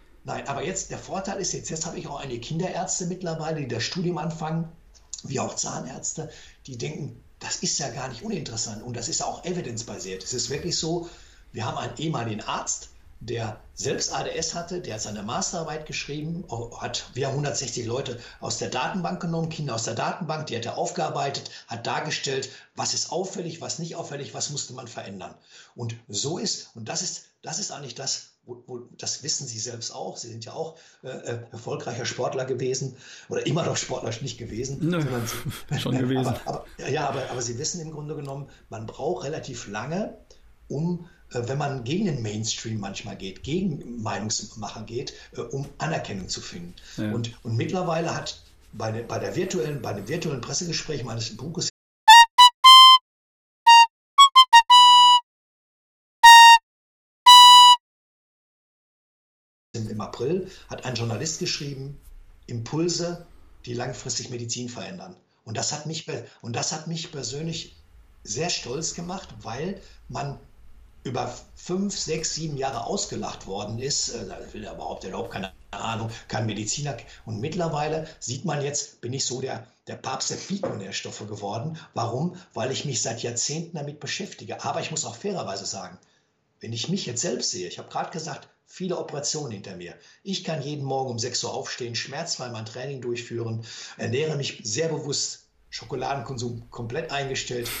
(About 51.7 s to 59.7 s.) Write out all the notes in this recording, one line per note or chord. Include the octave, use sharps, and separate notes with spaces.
A5
A#5
B5
C6
A#5
C#6
C6
A#5
B5
A#5
B5